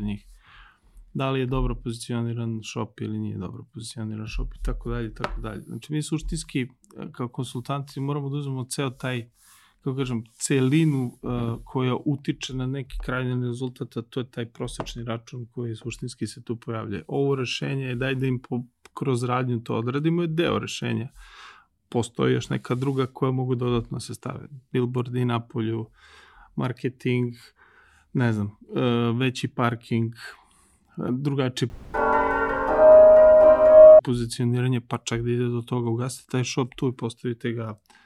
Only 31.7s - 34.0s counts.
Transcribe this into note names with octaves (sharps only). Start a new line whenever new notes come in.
G3 A#3 C#4 A4 B4
A4 B4
A4 B4
A#4 C5
G3 B3 D#4 G4 A4
G#4 A#4
A#4 C5
G3 C4 D#4 C5 D5
C#5 D#5